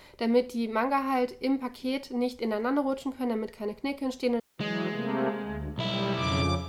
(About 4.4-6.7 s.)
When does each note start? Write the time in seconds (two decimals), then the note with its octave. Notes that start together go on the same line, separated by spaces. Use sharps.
4.61 E3 F#3 G#3
4.91 C3 A3 A#3
5.43 D2
5.78 B1 G3 E4
6.15 F2 C#3 D6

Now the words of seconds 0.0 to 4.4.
damit die Manga halt im Paket nicht ineinander rutschen können, damit keine Knicke entstehen und